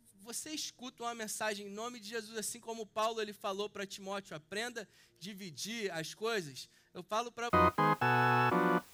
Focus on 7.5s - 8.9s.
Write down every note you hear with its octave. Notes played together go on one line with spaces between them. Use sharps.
F2 F#3 D#4 B4 D#5 C6
D#3 G#3 B3 G#4 C5 C6
B2 F#4 A4 G#5 E6
F3 F#3 B3 D4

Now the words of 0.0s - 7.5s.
você escuta uma mensagem em nome de Jesus, assim como Paulo ele falou para Timóteo, aprenda a dividir as coisas. Eu falo para